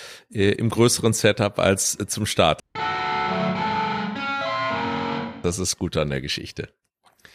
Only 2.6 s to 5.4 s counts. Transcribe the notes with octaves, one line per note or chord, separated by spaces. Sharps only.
F#4 A4
F#3 A3
G#3 A4
C#4
E5 C6
A#3 C#4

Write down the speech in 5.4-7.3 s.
Das ist gut an der Geschichte.